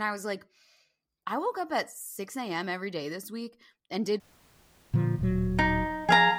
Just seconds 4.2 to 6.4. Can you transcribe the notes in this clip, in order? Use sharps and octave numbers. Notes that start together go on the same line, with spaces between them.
A#2 D3 F3
D1 A#2 F#3
D#4
F3 G#4 F5 A#5